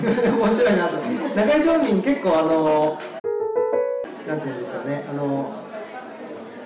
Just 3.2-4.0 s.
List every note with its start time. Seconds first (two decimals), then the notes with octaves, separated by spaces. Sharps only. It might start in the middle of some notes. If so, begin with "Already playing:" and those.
3.24 G#4 A#4
3.40 A4
3.56 A4 B4
3.73 B4 C#5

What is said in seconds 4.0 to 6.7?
なんていうんですかねあの